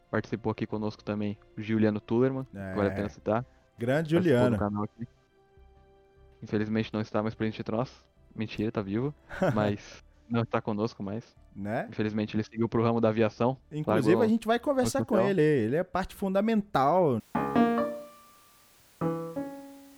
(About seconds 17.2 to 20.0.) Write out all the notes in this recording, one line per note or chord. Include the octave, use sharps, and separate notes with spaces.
C#2
A#3
D5
E3
C#4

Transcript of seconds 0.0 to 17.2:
participou aqui conosco também, o Juliano Tullerman. É. Vale a pena citar. Grande Juliano. Infelizmente não está mais presente entre nós. Mentira, tá vivo. Mas não está conosco mais. Né? Infelizmente ele seguiu pro ramo da aviação. Inclusive Largou a gente vai conversar com ele. Ele é parte fundamental